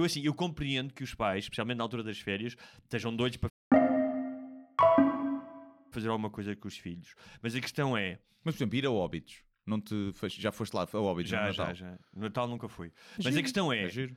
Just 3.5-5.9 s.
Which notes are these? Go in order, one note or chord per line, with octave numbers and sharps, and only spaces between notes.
C4 D#5 F5
E5 B5 C#6
C#4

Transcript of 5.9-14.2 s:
fazer alguma coisa com os filhos. Mas a questão é, Mas, por exemplo, ir a Óbidos. Não te fez- já foste lá a Óbidos no já, Natal? já, já. No Natal nunca fui. Mas giro. a questão é, É.